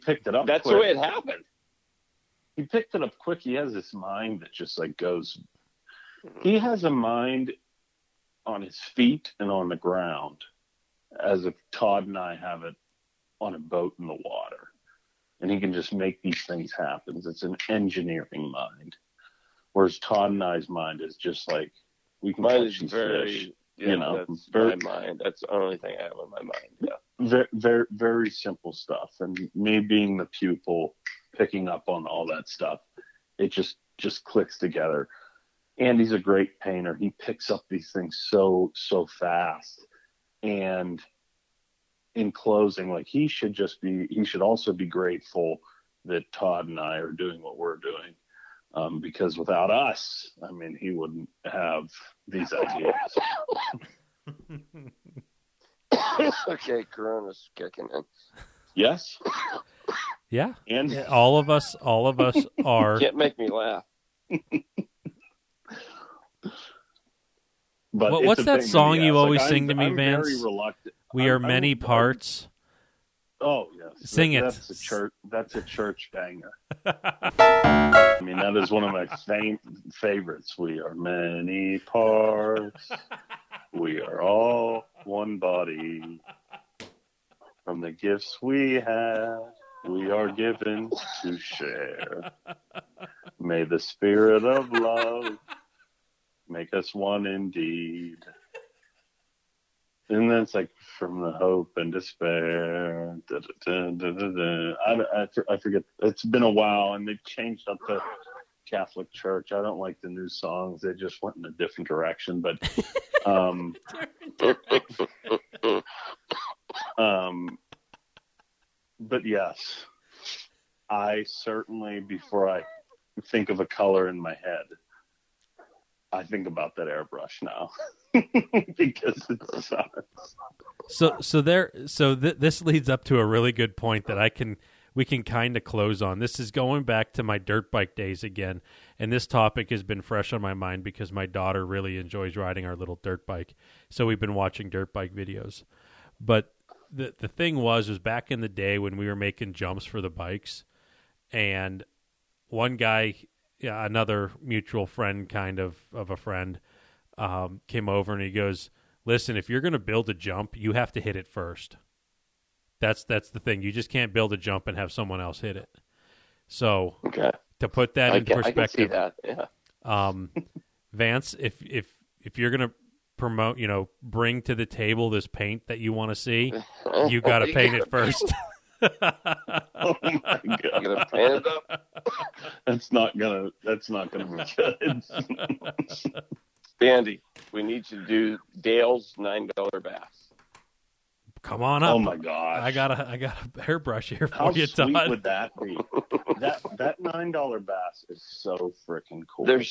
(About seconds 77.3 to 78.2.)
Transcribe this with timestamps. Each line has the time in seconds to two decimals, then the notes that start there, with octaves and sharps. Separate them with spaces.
77.39 A#4 E5 A5
77.64 D2
77.92 C#5 E5 F6